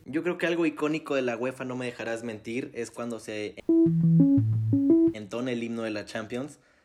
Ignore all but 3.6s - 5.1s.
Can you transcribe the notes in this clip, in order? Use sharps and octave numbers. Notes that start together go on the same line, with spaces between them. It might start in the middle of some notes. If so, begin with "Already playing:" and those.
E4
E3
E3
C#4
A2
A2
C#4
E4